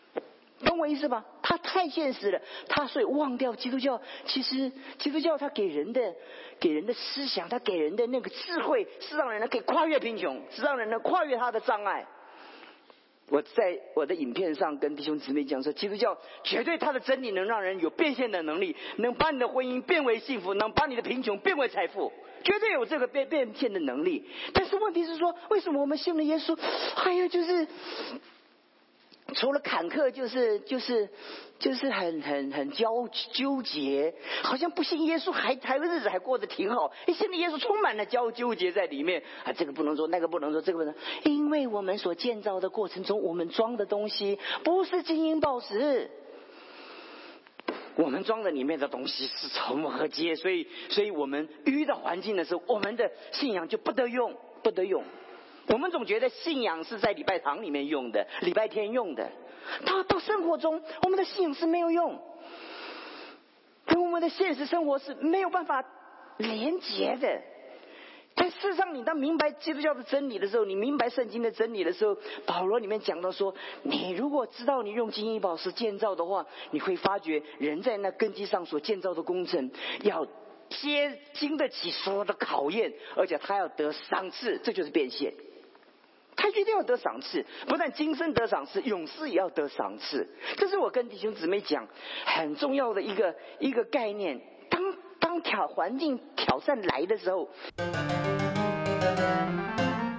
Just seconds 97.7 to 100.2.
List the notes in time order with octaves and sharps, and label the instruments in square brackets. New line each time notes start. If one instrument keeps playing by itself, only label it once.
[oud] F3
[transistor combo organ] D3 [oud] E3
[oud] F3
G3
G3
[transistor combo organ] D#3 [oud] G#3
[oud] G3
F#3
[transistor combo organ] E3 [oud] F#3
[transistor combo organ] F3
G3
A3
[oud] F3 [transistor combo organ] C4
[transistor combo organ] A3
A#3